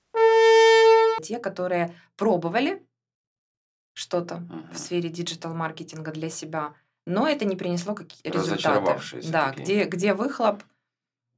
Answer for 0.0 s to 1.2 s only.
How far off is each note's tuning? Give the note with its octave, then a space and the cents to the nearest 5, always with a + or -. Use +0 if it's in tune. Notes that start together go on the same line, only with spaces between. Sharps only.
A4 +35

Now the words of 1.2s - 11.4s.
те, которые пробовали что-то угу. в сфере диджитал-маркетинга для себя, но это не принесло какие результаты. Да, такие. где, где выхлоп, э,